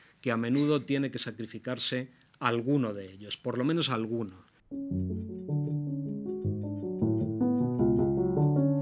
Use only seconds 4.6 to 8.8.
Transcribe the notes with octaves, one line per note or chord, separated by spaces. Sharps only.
C#4
F#2
A3
F#3
D3
D3
C#4
G#3
F#4
G#2
D4
F#3
A2
A2
B3
B2
C#2
C#2
F#3
D3
C#4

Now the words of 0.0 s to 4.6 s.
que a menudo tiene que sacrificarse alguno de ellos, por lo menos alguno